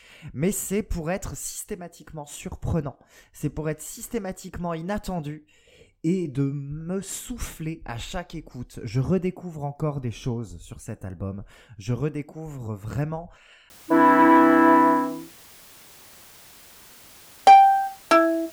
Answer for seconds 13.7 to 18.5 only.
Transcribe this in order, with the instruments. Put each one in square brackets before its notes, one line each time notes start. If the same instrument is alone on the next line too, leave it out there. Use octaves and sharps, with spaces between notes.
[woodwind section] E3 C4 D4 E4
[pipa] G5
E4